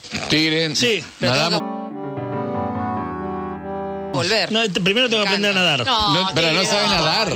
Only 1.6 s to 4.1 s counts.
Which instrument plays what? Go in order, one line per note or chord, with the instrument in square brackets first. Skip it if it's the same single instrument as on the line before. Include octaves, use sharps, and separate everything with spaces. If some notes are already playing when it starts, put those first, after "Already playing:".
Already playing: [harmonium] G3 [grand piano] A3 C#4
[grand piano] D3 [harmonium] G3
[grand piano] C#3
B2 D3
[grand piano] A2 C#3 [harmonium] B3
[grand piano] F#2 A2
[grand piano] F#2 A2 [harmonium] F#4
[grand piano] E2 G2
[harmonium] G3
G3